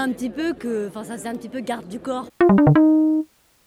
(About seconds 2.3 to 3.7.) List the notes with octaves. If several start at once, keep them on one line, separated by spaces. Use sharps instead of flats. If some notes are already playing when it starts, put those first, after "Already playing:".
F4
G3
D4
D3
D#4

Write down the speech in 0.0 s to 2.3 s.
un petit peu que, enfin, ça c'est un petit peu garde du corps